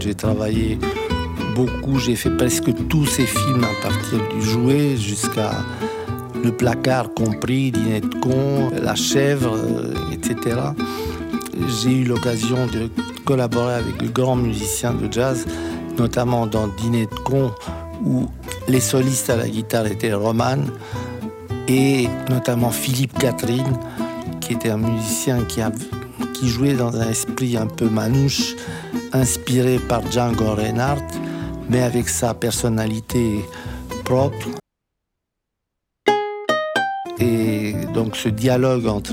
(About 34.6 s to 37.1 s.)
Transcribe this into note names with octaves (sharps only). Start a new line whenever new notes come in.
G#4
D#5
G5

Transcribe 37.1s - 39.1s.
Et donc ce dialogue entre